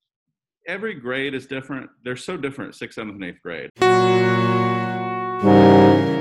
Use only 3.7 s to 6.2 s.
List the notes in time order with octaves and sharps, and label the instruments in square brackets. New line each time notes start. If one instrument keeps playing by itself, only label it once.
[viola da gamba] A#2 F#3 [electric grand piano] F#4
[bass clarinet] G#2 [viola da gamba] C#3 E3 A#4 [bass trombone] G3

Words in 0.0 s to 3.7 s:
every grade is different. They're so different, sixth, seventh, and eighth grade.